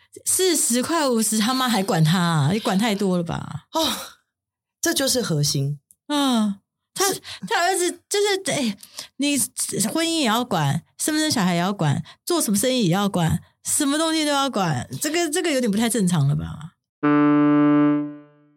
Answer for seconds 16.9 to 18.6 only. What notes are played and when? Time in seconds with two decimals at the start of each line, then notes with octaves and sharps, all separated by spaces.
17.04 D3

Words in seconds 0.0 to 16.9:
四十块五十，他妈还管他啊？你管太多了吧？哦，这就是核心。嗯，他他儿子就是哎，你婚姻也要管，生不生小孩也要管，做什么生意也要管，什么东西都要管。这个这个有点不太正常了吧？